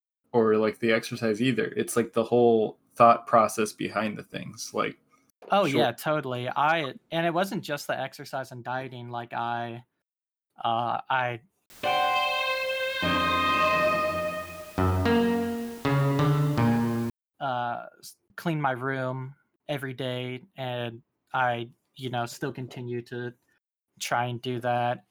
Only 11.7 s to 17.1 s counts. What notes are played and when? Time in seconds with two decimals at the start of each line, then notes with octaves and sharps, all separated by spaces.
11.84 C5 D5 F#5 G5
13.02 F2 D4 D#5
14.78 F#2
15.05 A#3
15.85 C#3
16.19 D3
16.58 A#2